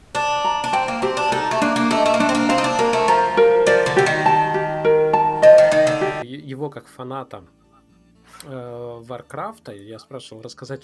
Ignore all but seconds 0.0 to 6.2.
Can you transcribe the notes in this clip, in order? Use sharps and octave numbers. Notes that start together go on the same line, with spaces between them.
D4 D5
A#5
D4
C4 G5
A#3
C4 G4
D4
D#4 A4
A3
A#3 D4
A#3
A3 D#5
A3
A#3
A3 D4
C4
A#3
C4 F5
D#4
D4
A#3 A#4
A3
F3 A#5
A#4
F3 D5
D3
D3 G4
D#3
A5
G4
A#4
A5
F3 D#5
D#3
D#3 D#4
D3
G4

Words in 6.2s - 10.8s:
его как фаната Варкрафта, я спрашивал рассказать,